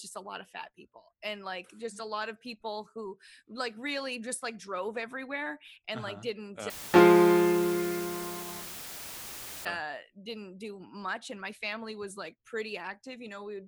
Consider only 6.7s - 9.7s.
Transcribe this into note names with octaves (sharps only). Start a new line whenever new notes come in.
F3 G#3 F4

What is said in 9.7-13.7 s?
uh didn't do much and my family was like pretty active you know we would